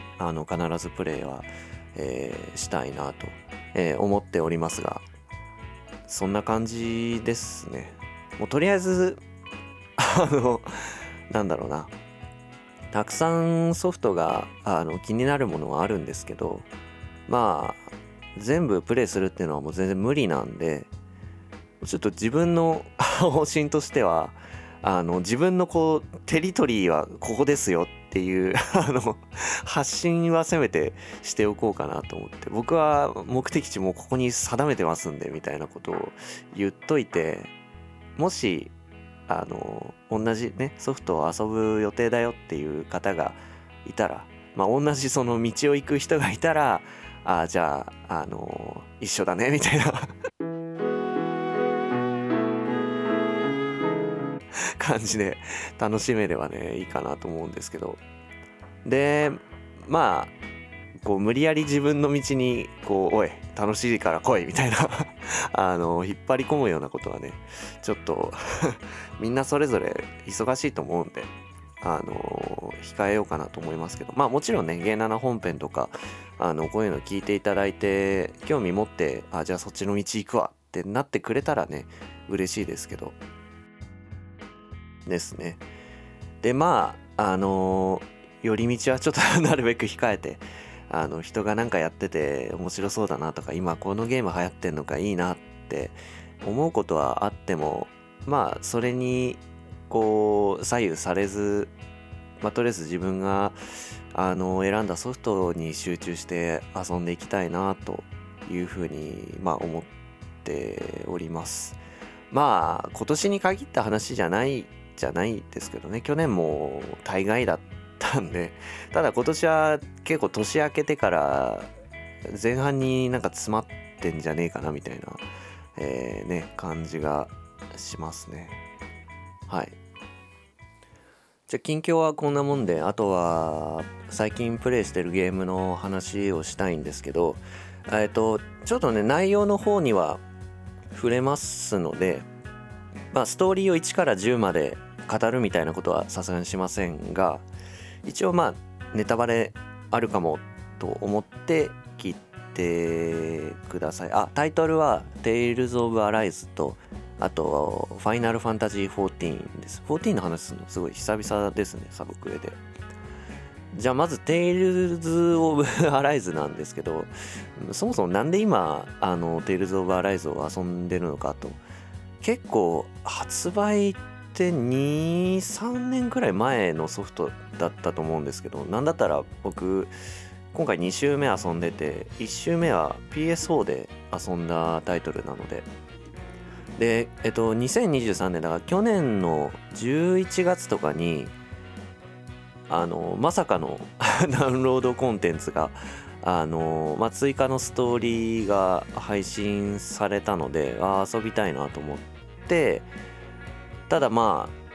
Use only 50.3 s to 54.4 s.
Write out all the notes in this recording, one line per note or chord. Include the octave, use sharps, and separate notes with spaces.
E3
G#3 B3 F#4
E3
G#3 B3
B2
A3 E4
B2 G#4
A3 E4
C#3
E3 G#3 D#4 A4
C#3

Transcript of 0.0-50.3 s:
あの必ずプレイは、えー、したいなと、えー、思っておりますが。そんな感じですね。もうとりあえずあのなんだろうな。たくさんソフトがあの気になるものはあるんですけどまあ全部プレイするっていうのはもう全然無理なんでちょっと自分の方針としてはあの自分のこうテリトリーはここですよっていうあの発信はせめてしておこうかなと思って。僕は目的地もここに定めてますんでみたいなことを言っといてもしあの同じねソフトを遊ぶ予定だよっていう方がいたらまあ同じその道を行く人がいたらあじゃあ、あのー、一緒だねみたいな